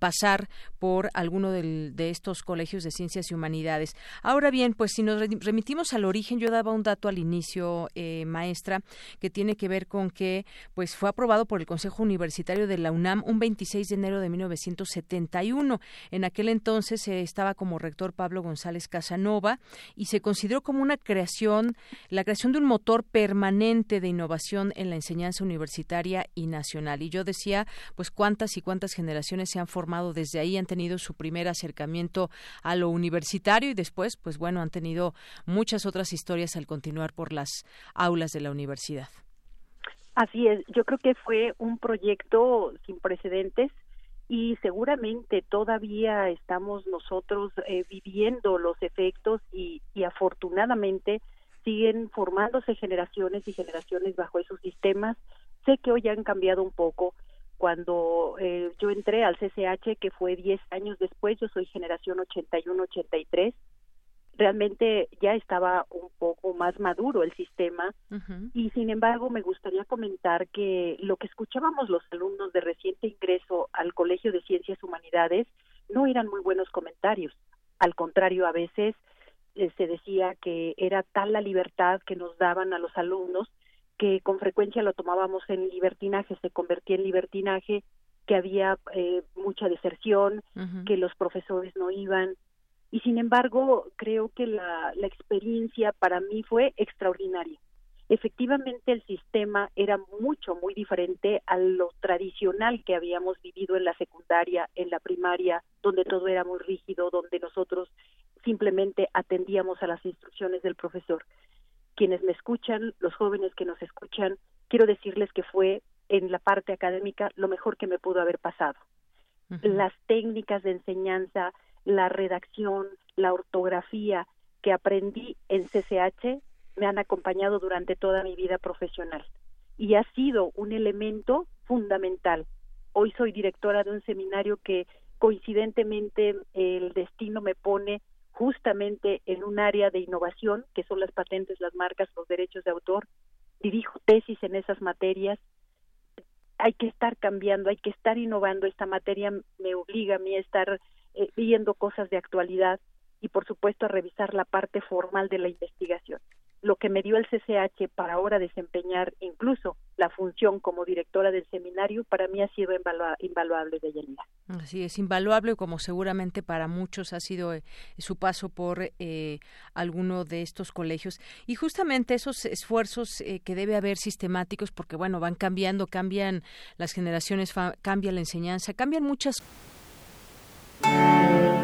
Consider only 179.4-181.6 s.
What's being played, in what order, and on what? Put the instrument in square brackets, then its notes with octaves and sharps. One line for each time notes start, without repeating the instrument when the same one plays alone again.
[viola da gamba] D3 F#3 [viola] A3 [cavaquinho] A4
[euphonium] F3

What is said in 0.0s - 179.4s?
pasar por alguno de estos colegios de Ciencias y Humanidades. Ahora bien, pues si nos remitimos al origen, yo daba un dato al inicio, eh, maestra, que tiene que ver con que pues pues, fue aprobado por el Consejo Universitario de la UNAM un 26 de enero de 1971. En aquel entonces eh, estaba como rector Pablo González Casanova y se consideró como una creación, la creación de un motor permanente de innovación en la enseñanza universitaria y nacional. Y yo decía, pues cuántas y cuántas generaciones se han formado desde ahí, han tenido su primer acercamiento a lo universitario y después, pues bueno, han tenido muchas otras historias al continuar por las aulas de la universidad. Así es, yo creo que fue un proyecto sin precedentes y seguramente todavía estamos nosotros eh, viviendo los efectos y, afortunadamente siguen formándose generaciones y generaciones bajo esos sistemas. Sé que hoy han cambiado un poco. Cuando eh, yo entré al CCH, que fue 10 años después, yo soy generación 81-83, realmente ya estaba un poco más maduro el sistema. Y sin embargo me gustaría comentar que lo que escuchábamos los alumnos de reciente ingreso al Colegio de Ciencias Humanidades no eran muy buenos comentarios. Al contrario, a veces eh, se decía que era tal la libertad que nos daban a los alumnos que con frecuencia lo tomábamos en libertinaje, se convertía en libertinaje, que había eh, mucha deserción, que los profesores no iban, y sin embargo creo que la, la experiencia para mí fue extraordinaria. Efectivamente el sistema era mucho, muy diferente a lo tradicional que habíamos vivido en la secundaria, en la primaria, donde todo era muy rígido, donde nosotros simplemente atendíamos a las instrucciones del profesor. Quienes me escuchan, los jóvenes que nos escuchan, quiero decirles que fue en la parte académica lo mejor que me pudo haber pasado. Las técnicas de enseñanza, la redacción, la ortografía que aprendí en CCH me han acompañado durante toda mi vida profesional y ha sido un elemento fundamental. Hoy soy directora de un seminario que coincidentemente el destino me pone justamente en un área de innovación, que son las patentes, las marcas, los derechos de autor. Dirijo tesis en esas materias. Hay que estar cambiando, hay que estar innovando. Esta materia me obliga a mí a estar eh, viendo cosas de actualidad y, por supuesto, a revisar la parte formal de la investigación. Lo que me dio el CCH para ahora desempeñar incluso la función como directora del seminario para mí ha sido invaluable de Yanira. Así es, invaluable como seguramente para muchos ha sido eh, su paso por eh, alguno de estos colegios. Y justamente esos esfuerzos eh, que debe haber sistemáticos, porque bueno, van cambiando, cambian las generaciones, cambia la enseñanza, cambian muchas